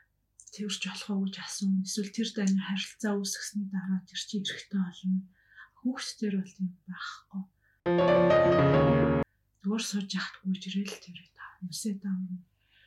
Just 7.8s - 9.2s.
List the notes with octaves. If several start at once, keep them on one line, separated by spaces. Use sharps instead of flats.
F3
F3 C#5
D5
F3
F2 D#5
F2
D#5
C#3
D#2 C#5
A#3
C#3